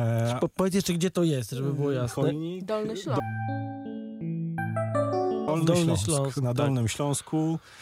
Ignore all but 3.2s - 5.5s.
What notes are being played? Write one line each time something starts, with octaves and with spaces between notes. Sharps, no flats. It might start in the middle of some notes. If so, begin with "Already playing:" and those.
Already playing: A2 G5
C#4
A3
E3
A2 G5
E5
C#4 D5
F#4
A3